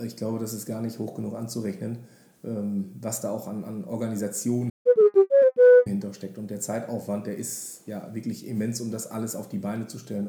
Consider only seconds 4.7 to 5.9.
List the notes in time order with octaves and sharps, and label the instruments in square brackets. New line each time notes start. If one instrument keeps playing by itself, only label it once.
[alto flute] B4
A4
G#4
G4
C#5
C5
B4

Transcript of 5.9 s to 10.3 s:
hintersteckt. Und der Zeitaufwand, der ist ja wirklich immens, um das alles auf die Beine zu stellen,